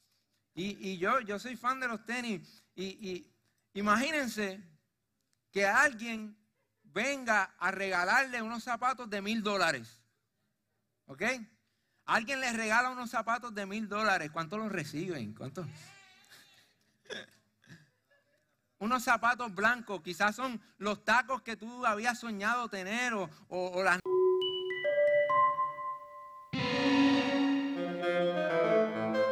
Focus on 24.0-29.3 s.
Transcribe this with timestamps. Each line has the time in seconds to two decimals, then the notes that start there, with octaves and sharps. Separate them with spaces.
24.06 F#4
24.42 F#7
24.70 B6
24.84 D5
25.07 B6
25.30 C6
26.55 C4 C#4 B4 A#5
27.75 F3
27.87 F3
28.02 F3
28.21 F3
28.36 D#4
28.50 E3
28.64 A3
28.95 A2
29.14 C5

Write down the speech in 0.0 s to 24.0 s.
Y, yo, soy fan de los tenis. Y, imagínense que alguien venga a regalarle unos zapatos de mil dólares. ¿Ok? Alguien les regala unos zapatos de mil dólares. ¿Cuántos los reciben? ¿Cuántos? unos zapatos blancos, quizás son los tacos que tú habías soñado tener, o, o, las